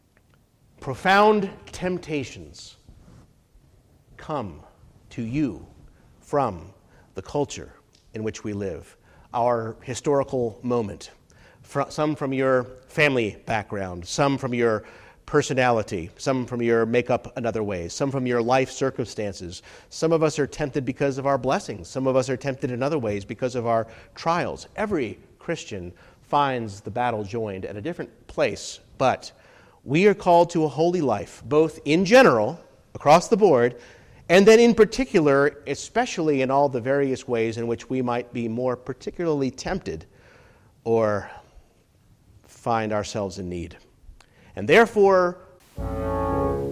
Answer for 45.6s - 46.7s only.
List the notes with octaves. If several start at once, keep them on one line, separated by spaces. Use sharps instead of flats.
A1 F2 A2 D#3 C#4
C#2